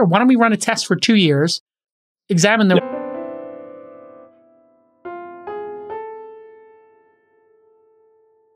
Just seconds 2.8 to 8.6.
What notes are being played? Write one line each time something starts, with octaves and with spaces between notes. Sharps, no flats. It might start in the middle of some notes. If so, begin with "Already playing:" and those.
Already playing: B3 C4
D4
E4
F4
G#4
A4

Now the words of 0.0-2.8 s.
Why don't we run a test for two years, examine the yeah.